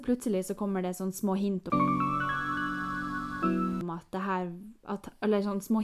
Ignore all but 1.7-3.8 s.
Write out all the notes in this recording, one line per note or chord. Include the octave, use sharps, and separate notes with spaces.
C#3 F#3 B3 D4 D6
C#6
D6
E6
F#6
G#6
F#6
F#3 B3 E4 E6